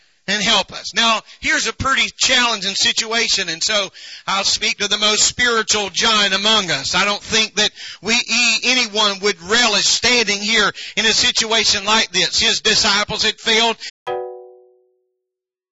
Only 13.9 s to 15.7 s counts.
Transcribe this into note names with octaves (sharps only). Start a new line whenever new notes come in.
F#4 B4 D5 F#5 G5 B5